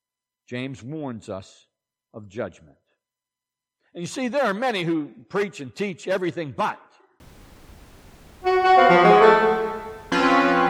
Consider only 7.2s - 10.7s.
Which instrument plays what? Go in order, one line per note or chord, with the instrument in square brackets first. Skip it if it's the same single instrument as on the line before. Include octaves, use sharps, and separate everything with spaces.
[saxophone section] F#4
F#4
B3 C4 F#4 F5
F3
G#3 F#4
A3
[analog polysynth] F3 C4 C#4 F4 B4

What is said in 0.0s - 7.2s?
James warns us of judgment. And you see, there are many who preach and teach everything but